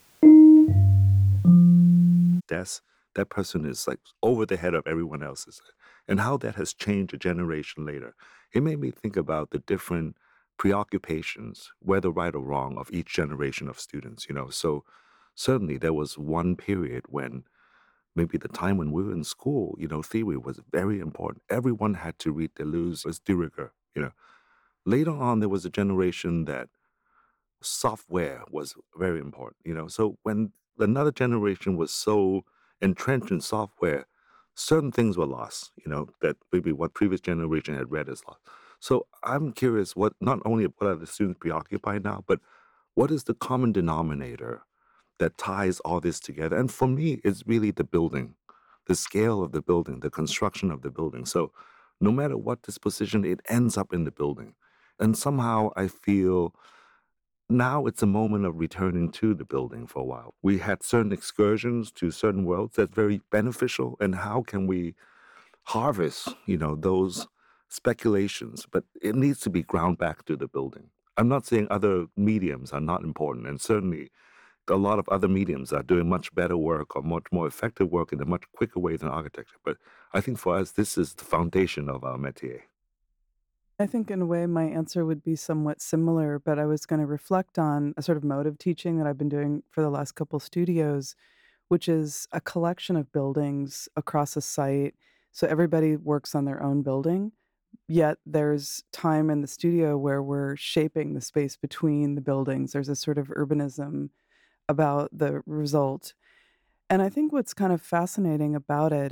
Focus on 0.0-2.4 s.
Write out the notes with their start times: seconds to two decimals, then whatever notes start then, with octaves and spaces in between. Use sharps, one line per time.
0.23 D#4
0.68 G2
1.45 F3